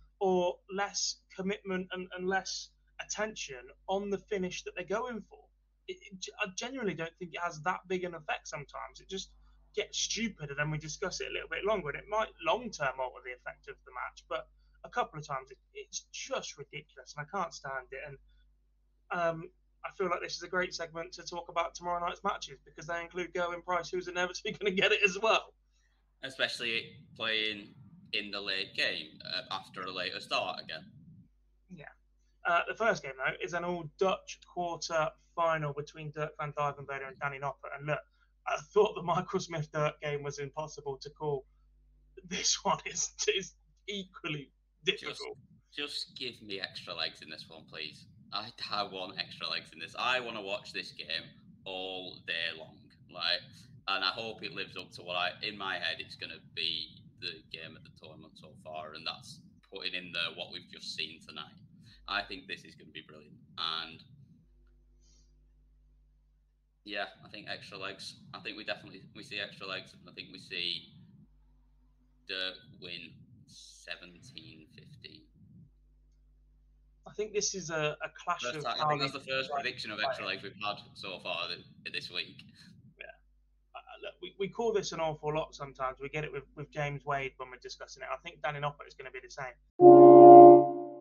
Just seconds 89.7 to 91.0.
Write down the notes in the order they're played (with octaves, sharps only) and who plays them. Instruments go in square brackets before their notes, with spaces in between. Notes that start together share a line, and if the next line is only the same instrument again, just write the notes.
[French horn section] C#3 D4 F4